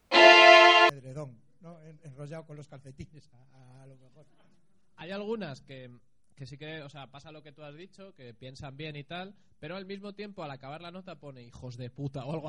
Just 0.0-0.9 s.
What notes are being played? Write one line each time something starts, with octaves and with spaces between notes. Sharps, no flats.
F4 A4 E5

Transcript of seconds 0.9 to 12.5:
edredón, ¿no? En- enrollado con los calcetines, a, a lo mejor. Hay algunas que, que sí que, o sea, pasa lo que tú has dicho, que piensan bien y tal, pero al mismo tiempo, al acabar la nota, pone hijos de puta o algo